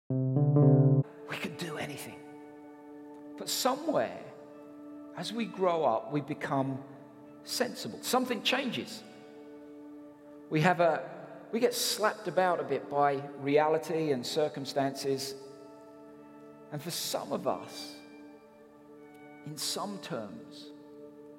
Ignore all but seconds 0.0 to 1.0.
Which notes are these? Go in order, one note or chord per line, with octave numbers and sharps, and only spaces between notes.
C3
D3
D3
C3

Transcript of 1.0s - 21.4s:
We could do anything. But somewhere, as we grow up, we become sensible. Something changes. We have a we get slapped about a bit by reality and circumstances. And for some of us, in some terms,